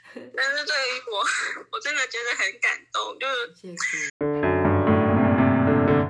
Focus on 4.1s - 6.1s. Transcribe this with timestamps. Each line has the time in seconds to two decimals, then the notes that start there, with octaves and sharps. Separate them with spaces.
4.21 D3
4.43 F#2
4.65 G2
4.87 A2
5.09 A#2
5.17 C3
5.24 A#2
5.38 C3
5.67 D3
5.88 D3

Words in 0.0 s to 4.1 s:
但是对于我，我真的觉得很感动，就是